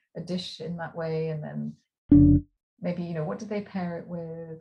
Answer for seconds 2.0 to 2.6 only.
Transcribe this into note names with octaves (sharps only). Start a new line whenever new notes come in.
F1 F2 C#3 D4